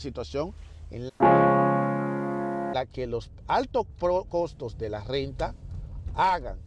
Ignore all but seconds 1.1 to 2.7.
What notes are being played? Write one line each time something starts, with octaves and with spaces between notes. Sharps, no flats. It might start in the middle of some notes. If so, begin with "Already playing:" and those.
C#3 F3 G#3 C#4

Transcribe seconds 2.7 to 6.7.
la que los altos costos de la renta hagan